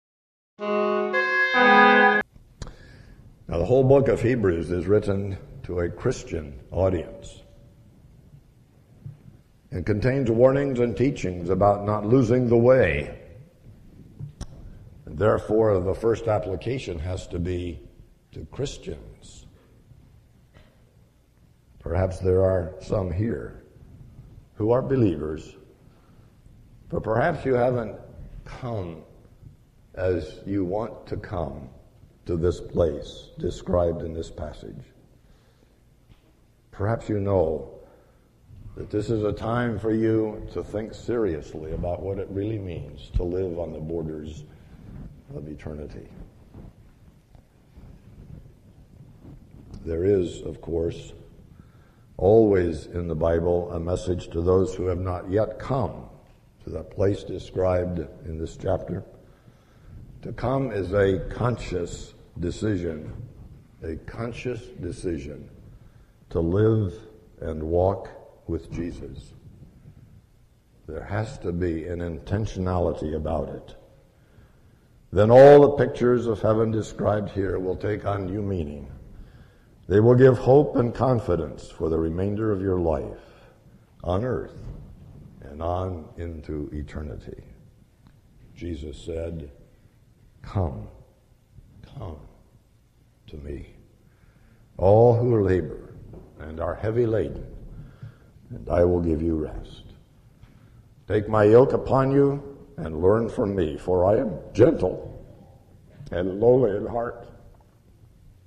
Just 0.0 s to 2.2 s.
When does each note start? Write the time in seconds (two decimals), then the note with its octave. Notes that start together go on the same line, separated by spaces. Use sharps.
0.61 G#3 F#4
1.14 C5 G#6
1.55 G#3 B3 G5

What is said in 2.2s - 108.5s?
Now, the whole book of Hebrews is written to a Christian audience and contains warnings and teachings about not losing the way. And therefore, the first application has to be to Christians. Perhaps there are some here who are believers, but perhaps you haven't come as you want to come to this place described in this passage. Perhaps you know that this is a time for you to think seriously about what it really means to live on the borders of eternity. There is, of course, always in the Bible a message to those who have not yet come to the place described in this chapter. To come is a conscious decision, a conscious decision to live and walk with Jesus. There has to be an intentionality about it. Then all the pictures of heaven described here will take on new meaning. They will give hope and confidence for the remainder of your life on earth and on into eternity. Jesus said, Come, come to me, all who labor and are heavy laden and I will give you rest. Take my yoke upon you and learn from me, for I am gentle and lowly in heart,